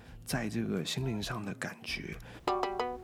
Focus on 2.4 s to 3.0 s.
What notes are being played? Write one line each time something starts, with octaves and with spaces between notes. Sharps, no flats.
G3 F#4
G3
B3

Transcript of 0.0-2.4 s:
在这个心灵上的感觉，